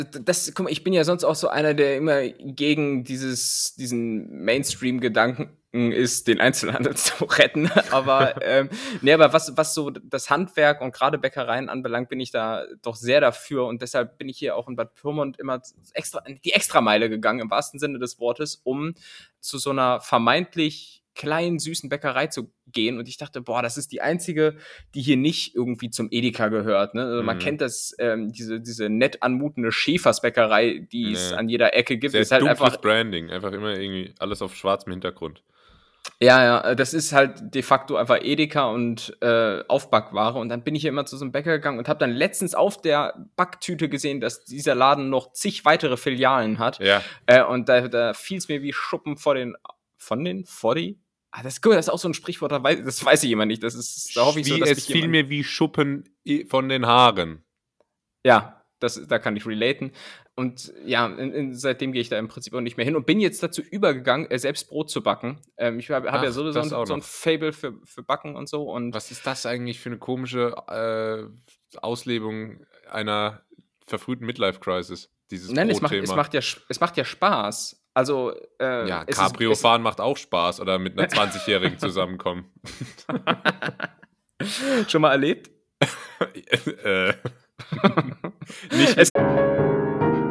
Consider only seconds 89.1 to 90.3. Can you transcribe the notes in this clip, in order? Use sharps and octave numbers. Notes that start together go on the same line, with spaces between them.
C#2 C3 D#3 G#3 C#5
C#5
C#2 C3 D#3 G#3
C2 C3 D#3 A#3 A#4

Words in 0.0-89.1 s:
das, guck mal, ich bin ja sonst auch so einer, der immer gegen dieses, diesen Mainstream-Gedanken ist, den Einzelhandel zu retten. Aber, ähm, nee, aber was, was so das Handwerk und gerade Bäckereien anbelangt, bin ich da doch sehr dafür. Und deshalb bin ich hier auch in Bad Pyrmont immer extra, die Extrameile gegangen, im wahrsten Sinne des Wortes, um zu so einer vermeintlich kleinen, süßen Bäckerei zu gehen. Und ich dachte, boah, das ist die einzige, die hier nicht irgendwie zum Edeka gehört. Ne? Also mhm. Man kennt das, ähm, diese, diese nett anmutende Schäfersbäckerei, die nee. es an jeder Ecke gibt. Sehr ist halt einfach Branding, einfach immer irgendwie alles auf schwarzem Hintergrund. Ja, ja, das ist halt de facto einfach Edeka und äh, Aufbackware. Und dann bin ich hier immer zu so einem Bäcker gegangen und habe dann letztens auf der Backtüte gesehen, dass dieser Laden noch zig weitere Filialen hat. Ja. Äh, und da, da fiel es mir wie Schuppen vor den von den vor die Ah, das ist gut, das ist auch so ein Sprichwort, das weiß, das weiß ich immer nicht. Das ist, da hoffe ich wie, so, dass Es fiel mir wie Schuppen von den Haaren. Ja, das, da kann ich relaten. Und ja, in, in, seitdem gehe ich da im Prinzip auch nicht mehr hin und bin jetzt dazu übergegangen, äh, selbst Brot zu backen. Ähm, ich habe hab ja sowieso ein, so ein Fable für, für Backen und so. Und Was ist das eigentlich für eine komische äh, Auslebung einer verfrühten Midlife-Crisis? Dieses Nein, es macht, es, macht ja, es macht ja Spaß. Also, äh, ja, Cabrio fahren macht auch Spaß oder mit einer 20-Jährigen zusammenkommen. Schon mal erlebt? äh. es,